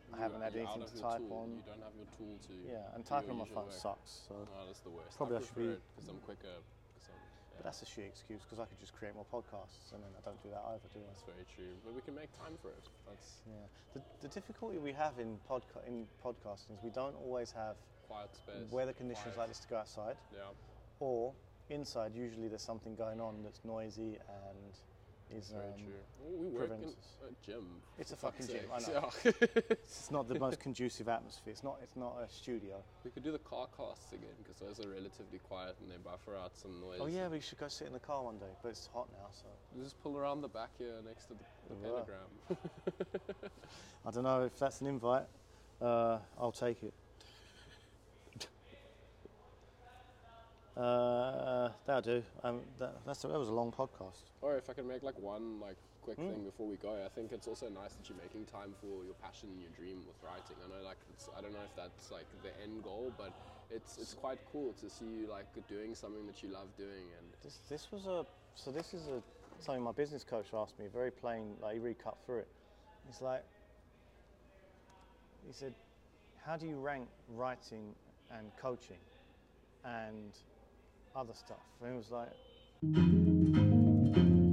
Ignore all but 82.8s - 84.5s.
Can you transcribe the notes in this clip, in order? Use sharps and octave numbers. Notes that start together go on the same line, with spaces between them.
D#3
F2
G#3
D#4
D#3
G#2
A#3
D#4
C#3
F2
F3